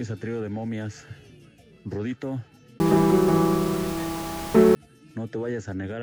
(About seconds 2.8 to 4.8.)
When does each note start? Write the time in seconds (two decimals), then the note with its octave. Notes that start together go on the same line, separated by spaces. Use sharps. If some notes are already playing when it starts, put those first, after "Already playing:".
Already playing: E3 G3
2.91 E3 G3
3.10 F#3
3.28 E3
4.54 F#3 A3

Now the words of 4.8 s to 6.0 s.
no te vayas a negar